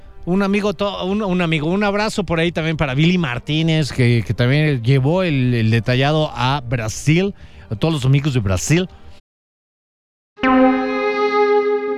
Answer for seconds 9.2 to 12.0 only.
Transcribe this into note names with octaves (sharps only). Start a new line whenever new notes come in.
C4 G#4